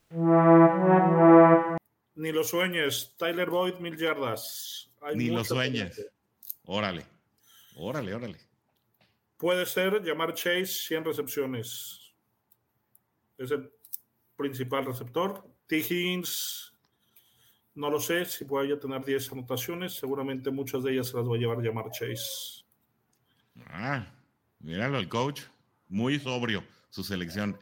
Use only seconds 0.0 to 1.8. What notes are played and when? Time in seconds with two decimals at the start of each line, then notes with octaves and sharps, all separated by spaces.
0.13 E3
0.71 F#3
1.01 E3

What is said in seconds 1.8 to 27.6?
Ni lo sueñes, Tyler Boyd, mil yardas. Ni lo sueñes. Órale. Órale, órale. Puede ser llamar Chase 100 recepciones. Es el principal receptor. T. Higgins, no lo sé si puede tener 10 anotaciones. Seguramente muchas de ellas se las va a llevar llamar Chase. Ah, míralo el coach. Muy sobrio su selección.